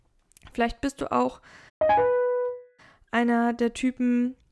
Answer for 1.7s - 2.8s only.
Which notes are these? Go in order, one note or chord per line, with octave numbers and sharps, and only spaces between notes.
D#5
G#5
B4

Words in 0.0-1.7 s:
Vielleicht bist du auch